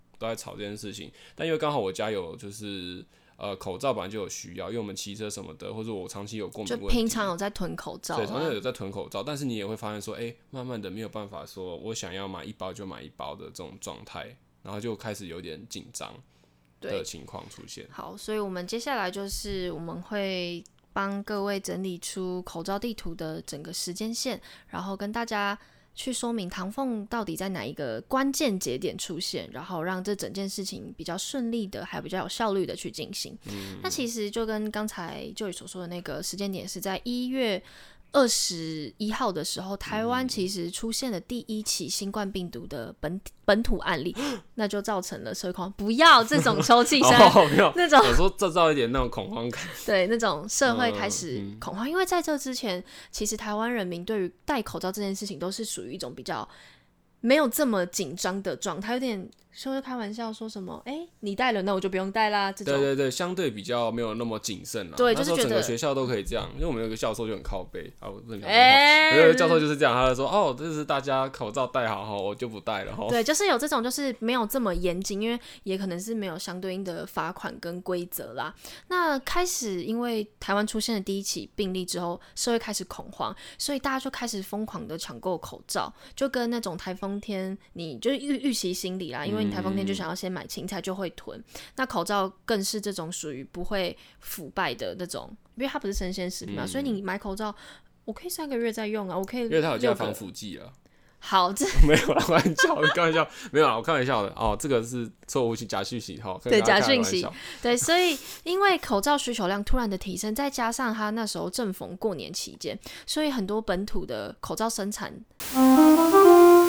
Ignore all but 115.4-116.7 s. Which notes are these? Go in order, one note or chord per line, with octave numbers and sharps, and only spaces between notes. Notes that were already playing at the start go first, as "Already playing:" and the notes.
C4
D#4
E4
G4
F4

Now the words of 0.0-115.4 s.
都在吵这件事情。但因为刚好我家有就是呃口罩，本来就有需要，因为我们骑车什么的，或者我长期有过敏，就平常有在囤口罩，对，常常有在囤口罩。但是你也会发现说，哎，慢慢的没有办法说我想要买一包就买一包的这种状态。然后就开始有点紧张的情况出现。好，所以我们接下来就是我们会帮各位整理出口罩地图的整个时间线，然后跟大家去说明唐凤到底在哪一个关键节点出现，然后让这整件事情比较顺利的，还比较有效率的去进行。那其实就跟刚才就宇所说的那个时间点是在一月。二十一号的时候，台湾其实出现了第一起新冠病毒的本本土案例，那就造成了社会恐慌。不要这种抽气声，那种有时候制造一点那种恐慌感。对，那种社会开始恐慌，因为在这之前，其实台湾人民对于戴口罩这件事情都是属于一种比较没有这么紧张的状态，有点。说是开玩笑，说什么？哎，你带了，那我就不用带啦。这种对对对，相对比较没有那么谨慎了。对，就是整个学校都可以这样，因为我们有个教授就很靠背啊，我不是哎，有个教授就是这样，他就说哦，这是大家口罩戴好哈，我就不戴了哈。对，就是有这种，就是没有这么严谨，因为也可能是没有相对应的罚款跟规则啦。那开始因为台湾出现了第一起病例之后，社会开始恐慌，所以大家就开始疯狂的抢购口罩，就跟那种台风天，你就预预期心理啦，因为。台风天就想要先买青菜，就会囤。那口罩更是这种属于不会腐败的那种，因为它不是生鲜食品嘛，所以你买口罩，我可以三个月再用啊，我可以。因为它有加防腐剂啊。好，这 没有开玩笑，开玩笑，没有啊，我开玩笑的哦。这个是错误性假讯息哈，对假讯息，对，所以因为口罩需求量突然的提升，再加上它那时候正逢过年期间，所以很多本土的口罩生产。